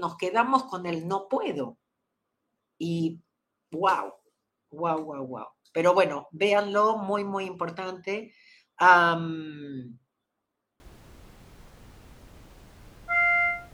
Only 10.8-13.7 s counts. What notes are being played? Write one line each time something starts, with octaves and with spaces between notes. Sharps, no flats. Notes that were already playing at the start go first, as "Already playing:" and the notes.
F5